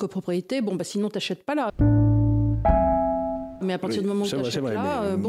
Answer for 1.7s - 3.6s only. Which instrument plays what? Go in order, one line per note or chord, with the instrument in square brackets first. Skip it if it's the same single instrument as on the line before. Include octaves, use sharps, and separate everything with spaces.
[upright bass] A1 [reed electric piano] A2 D4
[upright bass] F#3 C4 [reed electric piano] E5 G#5